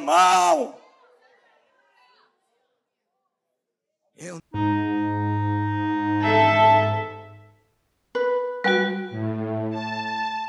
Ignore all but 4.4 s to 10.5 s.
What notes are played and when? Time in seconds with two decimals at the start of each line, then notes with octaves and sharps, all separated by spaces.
4.54 G#2 D#4
6.22 A4 E5 A5
8.15 B4
8.64 G3 F#4 B4 G5
9.11 A2
9.70 A5